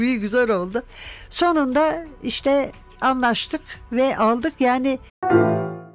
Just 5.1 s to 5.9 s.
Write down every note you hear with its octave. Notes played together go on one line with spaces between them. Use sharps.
F#4
A2 E3 F4 G4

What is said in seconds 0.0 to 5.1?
iyi güzel oldu. Sonunda işte anlaştık ve aldık. Yani